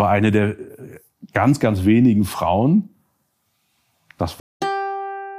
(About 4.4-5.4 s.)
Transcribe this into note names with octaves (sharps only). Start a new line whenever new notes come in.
G4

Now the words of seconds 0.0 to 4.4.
war eine der ganz, ganz wenigen Frauen, das